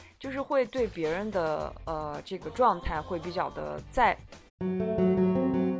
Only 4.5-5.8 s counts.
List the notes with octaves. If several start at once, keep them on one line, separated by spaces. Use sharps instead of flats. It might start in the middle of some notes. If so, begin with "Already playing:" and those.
F#3
A3
F#3
F#3
C4
F#3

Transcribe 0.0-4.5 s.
就是会对别人的呃这个状态会比较的在